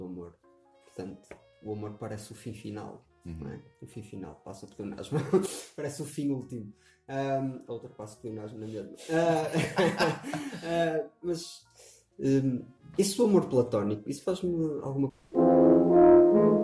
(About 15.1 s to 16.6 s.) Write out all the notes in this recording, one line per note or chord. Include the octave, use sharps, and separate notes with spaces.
F2 E3 C4 E4 F4 G#4
D#4 F4
E3 G#3 A3